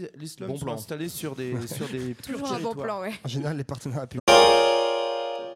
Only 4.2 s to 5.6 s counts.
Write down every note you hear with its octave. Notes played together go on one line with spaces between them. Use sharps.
F4 G#4 A#4 C#5 D5 G5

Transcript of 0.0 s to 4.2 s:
slums Bon sont plan. installés sur des, sur des Toujours un bon plan, ouais. En général, les partenariats publics.